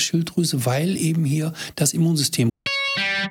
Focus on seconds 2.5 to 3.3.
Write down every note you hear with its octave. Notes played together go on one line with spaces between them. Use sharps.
C#5
G3